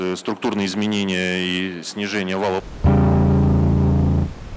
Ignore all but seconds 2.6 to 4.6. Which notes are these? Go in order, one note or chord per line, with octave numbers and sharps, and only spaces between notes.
E2 C#3 G3